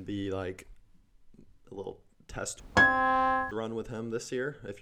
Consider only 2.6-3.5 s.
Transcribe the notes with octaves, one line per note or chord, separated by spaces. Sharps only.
C4 G#6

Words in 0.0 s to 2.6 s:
be like a little test